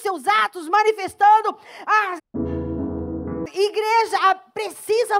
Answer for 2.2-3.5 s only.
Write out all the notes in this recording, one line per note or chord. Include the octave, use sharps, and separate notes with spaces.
F#1 E2 C#3 E3
F#1 E2 C#3 E3
C#3 E3